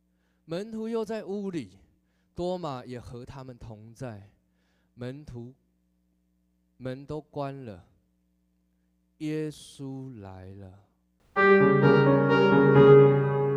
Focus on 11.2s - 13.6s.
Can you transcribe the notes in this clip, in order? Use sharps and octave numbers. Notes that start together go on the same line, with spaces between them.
G3 G4
C#3
C#3 A#4
C#4
G3 A#4
C#3
C#3 G#4